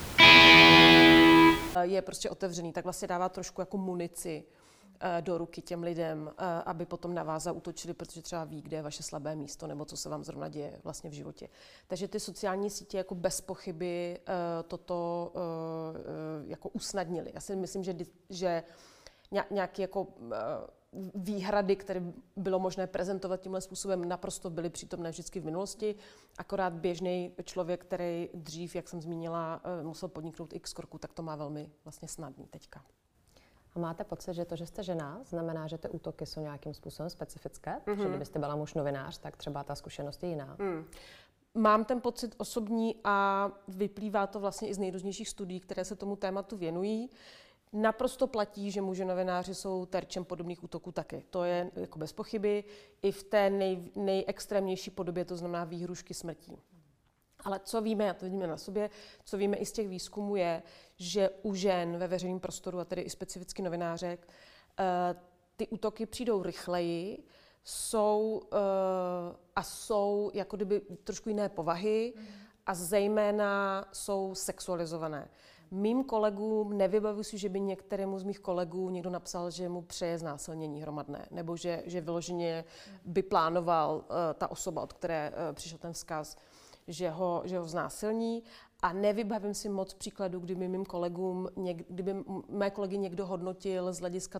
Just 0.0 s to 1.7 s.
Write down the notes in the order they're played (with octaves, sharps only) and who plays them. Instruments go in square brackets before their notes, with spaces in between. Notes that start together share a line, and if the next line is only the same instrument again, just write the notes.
[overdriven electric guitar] E4 G#4